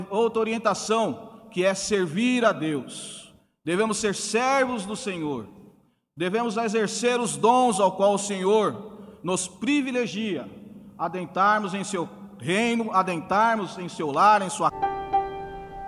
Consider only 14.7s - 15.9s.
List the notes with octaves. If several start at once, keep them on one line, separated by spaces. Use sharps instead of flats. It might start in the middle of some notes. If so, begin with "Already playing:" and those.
Already playing: F2 D3 G4 A5
G4 G5
G4 G5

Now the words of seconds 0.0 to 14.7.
outra orientação que é servir a Deus. Devemos ser servos do Senhor. Devemos exercer os dons ao qual o Senhor nos privilegia, adentrarmos em seu reino, adentrarmos em seu lar, em sua